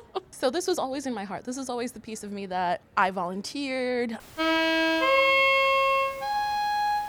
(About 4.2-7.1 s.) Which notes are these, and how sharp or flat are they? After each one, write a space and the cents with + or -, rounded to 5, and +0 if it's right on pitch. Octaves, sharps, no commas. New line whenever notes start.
E4 -30
C#5 -40
G#5 +0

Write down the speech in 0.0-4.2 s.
so this was always in my heart. This is always the piece of me that I volunteered.